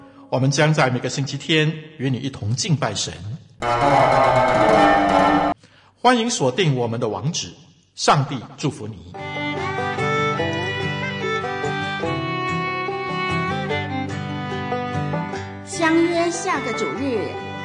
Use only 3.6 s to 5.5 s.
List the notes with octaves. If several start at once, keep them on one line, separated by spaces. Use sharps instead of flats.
A#2
C#3
C3
B2
C3
B2
B2
A#2
G#2
A2
G#2
G2
F#2
G2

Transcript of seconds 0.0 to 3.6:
我们将在每个星期天与你一同敬拜神，